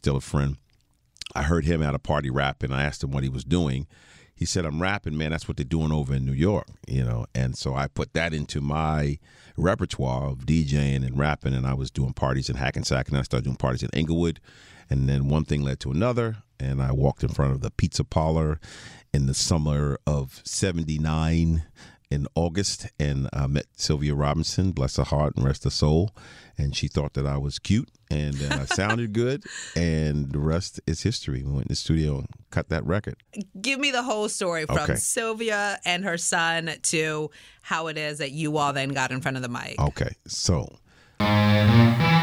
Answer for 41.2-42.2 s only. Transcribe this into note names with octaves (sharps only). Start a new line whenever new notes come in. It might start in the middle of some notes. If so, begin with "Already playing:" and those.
Already playing: G#2
A#2
E3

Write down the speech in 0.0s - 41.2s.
still a friend. I heard him at a party rapping. And I asked him what he was doing. He said, I'm rapping, man. That's what they're doing over in New York, you know. And so I put that into my repertoire of DJing and rapping. And I was doing parties in Hackensack, and I started doing parties in Englewood. And then one thing led to another. And I walked in front of the pizza parlor in the summer of 79 in August and I met Sylvia Robinson, bless her heart and rest her soul. And she thought that I was cute and uh, I sounded good. And the rest is history. We went in the studio and cut that record. Give me the whole story from Okay. Sylvia and her son to how it is that you all then got in front of the mic. Okay, so